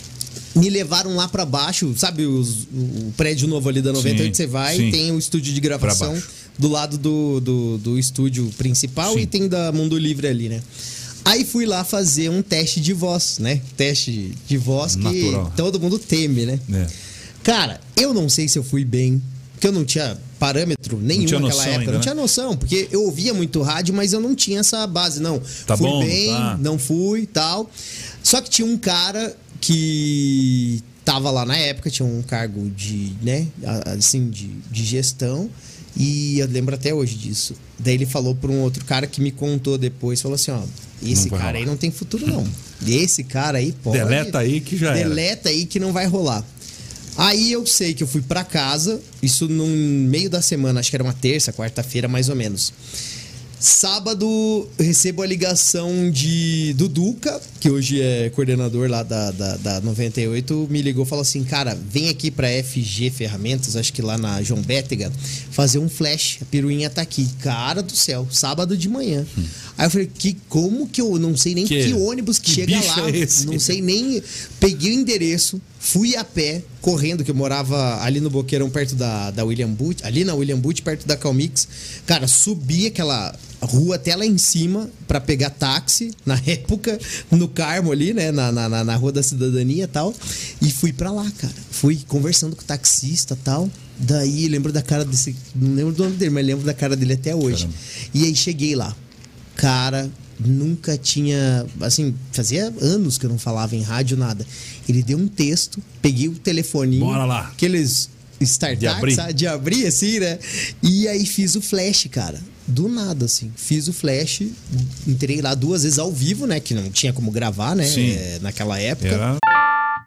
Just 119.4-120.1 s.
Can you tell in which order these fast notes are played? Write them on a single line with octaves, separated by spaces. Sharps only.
A5 F6 A6 D6